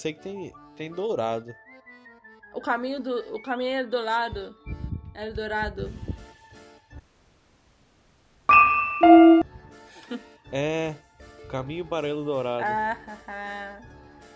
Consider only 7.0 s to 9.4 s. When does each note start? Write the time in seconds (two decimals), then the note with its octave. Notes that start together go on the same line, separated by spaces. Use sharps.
8.49 D6 D#7 E7
9.03 E4 F5